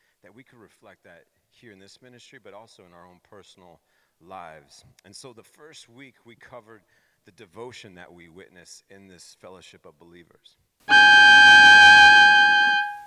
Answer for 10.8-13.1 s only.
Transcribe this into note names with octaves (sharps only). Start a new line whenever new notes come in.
G#5 G6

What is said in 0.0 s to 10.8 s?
that we could reflect that here in this ministry, but also in our own personal lives. And so the first week we covered the devotion that we witness in this fellowship of believers,